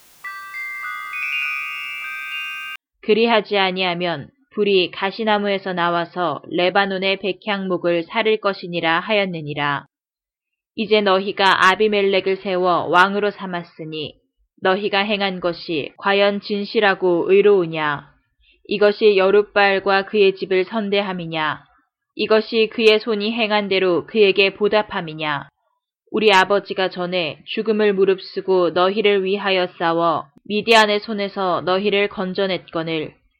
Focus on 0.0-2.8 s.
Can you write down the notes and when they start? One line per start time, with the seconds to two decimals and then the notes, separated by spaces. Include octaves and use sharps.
0.24 D6 G6 B6
0.54 C7
0.83 D#6 F#6
1.13 C#7 D#7
1.22 D7 E7
1.32 D#7 F7
1.42 D#6 F#6 D7 E7
2.02 D#6 G6
2.32 D#7 F7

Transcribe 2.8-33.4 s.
그리하지 아니하면 불이 가시나무에서 나와서 레바논의 백향목을 사를 것이니라 하였느니라. 이제 너희가 아비멜렉을 세워 왕으로 삼았으니 너희가 행한 것이 과연 진실하고 의로우냐? 이것이 여룻발과 그의 집을 선대함이냐? 이것이 그의 손이 행한 대로 그에게 보답함이냐? 우리 아버지가 전에 죽음을 무릅쓰고 너희를 위하여 싸워 미디안의 손에서 너희를 건져냈거늘